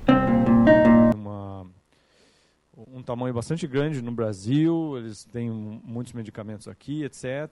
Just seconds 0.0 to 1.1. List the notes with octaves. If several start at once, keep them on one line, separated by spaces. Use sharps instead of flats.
C2 C4
A#2
A#2
C2 D#4
A#2